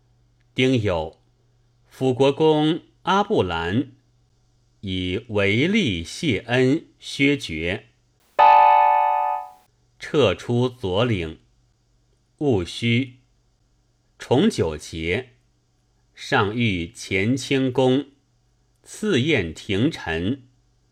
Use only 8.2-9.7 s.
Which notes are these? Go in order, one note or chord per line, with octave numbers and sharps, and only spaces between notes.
D5 F#5 G#5 A5 B5 D#6